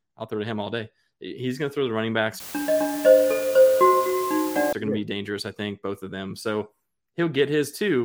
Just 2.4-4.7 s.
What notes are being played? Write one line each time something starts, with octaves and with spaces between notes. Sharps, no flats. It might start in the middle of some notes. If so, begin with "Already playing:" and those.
D4
D#5
D4
C5 D#5
A4
C5
F#4
F#4
D#4
D4 D5 F#5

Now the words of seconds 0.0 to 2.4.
I'll throw to him all day. He's going to throw the running backs.